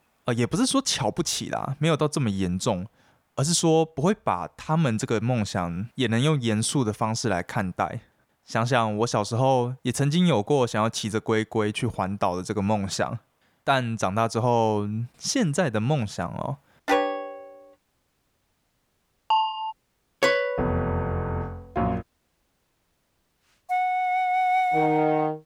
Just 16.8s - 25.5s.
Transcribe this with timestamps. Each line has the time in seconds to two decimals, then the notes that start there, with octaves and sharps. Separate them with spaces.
16.88 D4 G4 B4 C#5
19.30 A5
20.23 B4 C#5
20.58 F1 E2
21.76 A#1 F#2 F4
23.69 F#5
24.73 D#3